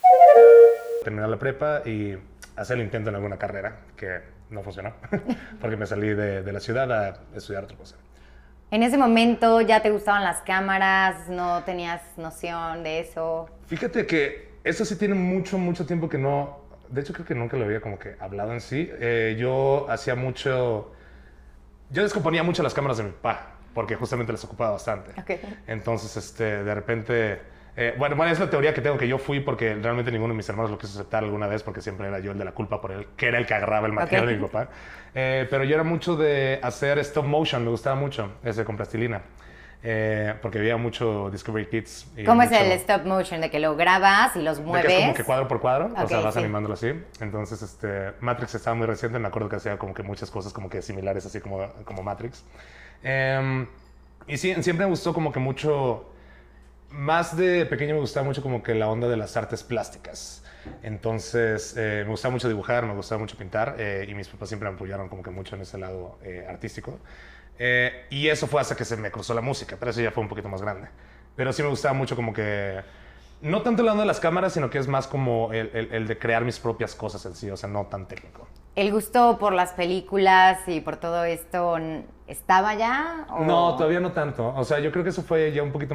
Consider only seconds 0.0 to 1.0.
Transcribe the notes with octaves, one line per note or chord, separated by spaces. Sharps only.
F#5
C5
F5
D5
A#4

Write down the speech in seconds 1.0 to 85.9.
terminar la prepa y hacer el intento en alguna carrera, que no funcionó, porque me salí de, de la ciudad a estudiar otra cosa. En ese momento ya te gustaban las cámaras, no tenías noción de eso. Fíjate que eso sí tiene mucho, mucho tiempo que no... De hecho, creo que nunca lo había como que hablado en sí. Eh, yo hacía mucho... Yo descomponía mucho las cámaras de mi papá, porque justamente las ocupaba bastante. Ok. Entonces, este, de repente... eh, bueno, bueno, es la teoría que tengo que yo fui porque realmente ninguno de mis hermanos lo quiso aceptar alguna vez porque siempre era yo el de la culpa por él, que era el que agarraba el material Ok. de mi papá. Eh, pero yo era mucho de hacer stop motion, me gustaba mucho, ese con plastilina. Eh, porque veía mucho Discovery Kids. y ¿Cómo es mucho- el stop motion? De que lo grabas y los de mueves. que es como que cuadro por cuadro, o Ok, sea, vas sí. animándolo así. Entonces, este, Matrix estaba muy reciente, me acuerdo que hacía como que muchas cosas como que similares, así como, como Matrix. Em, y sí, siempre me gustó como que mucho, más de pequeño me gustaba mucho como que la onda de las artes plásticas. Entonces, eh, me gustaba mucho dibujar, me gustaba mucho pintar, eh, y mis papás siempre me apoyaron como que mucho en ese lado eh, artístico. Y eso fue hasta que se me cruzó la música, pero eso ya fue un poquito más grande. Pero sí me gustaba mucho como que, no tanto el lado de las cámaras, sino que es más como el, el- el de crear mis propias cosas en sí, o sea, no tan técnico. ¿El gusto por las películas y por todo esto estaba ya? o- No, todavía no tanto. O sea, yo creo que eso fue ya un poquito